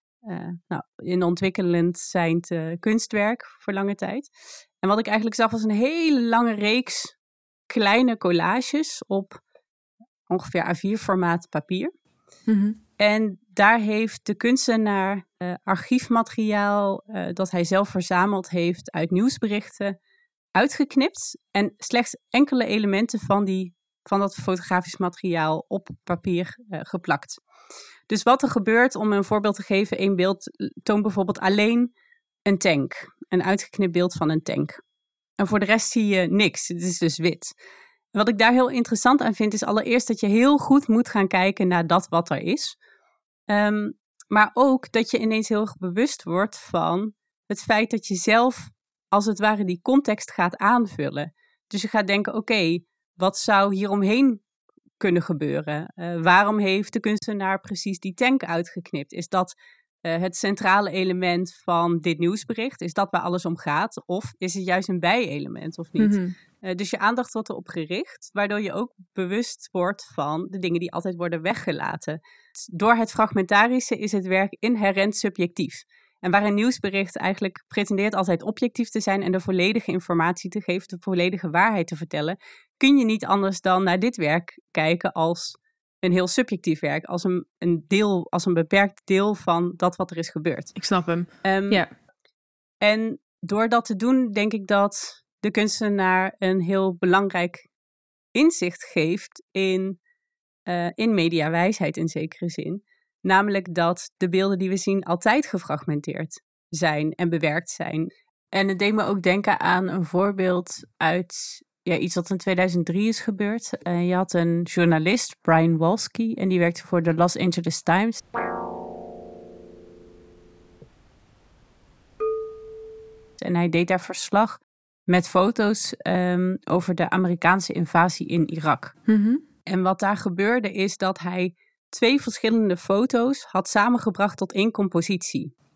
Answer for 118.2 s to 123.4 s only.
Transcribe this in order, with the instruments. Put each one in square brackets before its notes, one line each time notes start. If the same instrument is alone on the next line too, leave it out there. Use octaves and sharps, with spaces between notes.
[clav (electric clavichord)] F2 F#3 A#3
[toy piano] A4